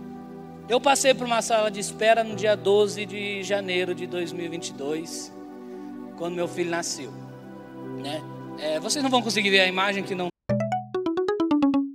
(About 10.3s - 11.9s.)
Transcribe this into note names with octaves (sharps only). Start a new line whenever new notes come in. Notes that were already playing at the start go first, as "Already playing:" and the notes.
B2 G#3 D5
E5
F#5
F#4
E4
F#4
G#4
E4
D4
C#4
C#4